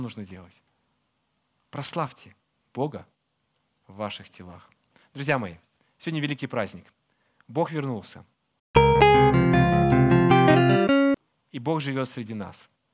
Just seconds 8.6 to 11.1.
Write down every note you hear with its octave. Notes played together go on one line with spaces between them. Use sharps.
C#2 A#4
C#2
G#4
C3
F3
C#2 F4
C#2
C3
F3
C3 G4
C3 D#4
F4
G3
C#4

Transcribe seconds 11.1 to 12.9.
и Бог живет среди нас.